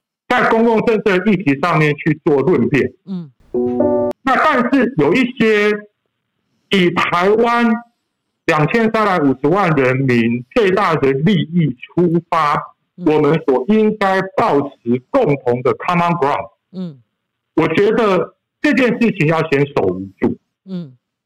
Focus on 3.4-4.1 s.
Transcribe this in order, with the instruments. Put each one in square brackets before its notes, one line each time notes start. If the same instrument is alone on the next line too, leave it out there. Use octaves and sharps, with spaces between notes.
[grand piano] B3 [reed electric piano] F#4
[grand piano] D4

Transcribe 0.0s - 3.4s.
在公共政策议题上面去做论辩，嗯。